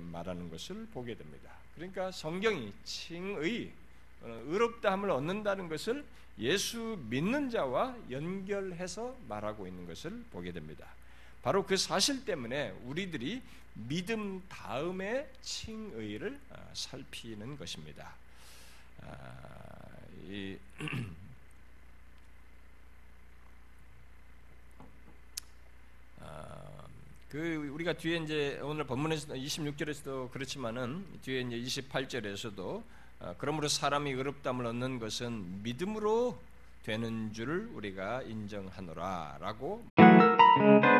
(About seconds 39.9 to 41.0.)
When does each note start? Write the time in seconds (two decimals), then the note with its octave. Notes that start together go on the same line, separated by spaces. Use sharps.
39.98 E3 F#3 A3 G#4 F#5
40.20 A#4 E6
40.39 A#5 B5
40.56 C#3 G#3
40.83 B3 D4 G#4 B4 C5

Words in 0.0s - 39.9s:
말하는 것을 보게 됩니다. 그러니까 성경이 칭의 의롭다함을 얻는다는 것을 예수 믿는 자와 연결해서 말하고 있는 것을 보게 됩니다. 바로 그 사실 때문에 우리들이 믿음 다음에 칭의를 아, 살피는 것입니다. 아, 이, 아, 그 우리가 뒤에 이제 오늘 본문에서 26절에서도 그렇지만은 뒤에 이제 28절에서도 그러므로 사람이 의롭담을 얻는 것은 믿음으로 되는 줄을 우리가 인정하노라라고